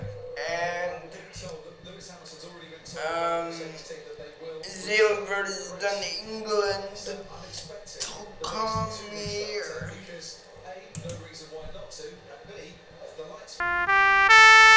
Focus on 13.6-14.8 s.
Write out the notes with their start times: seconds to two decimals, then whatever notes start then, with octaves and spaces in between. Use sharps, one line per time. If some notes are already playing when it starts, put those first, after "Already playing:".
Already playing: F4
13.87 G4
14.29 A4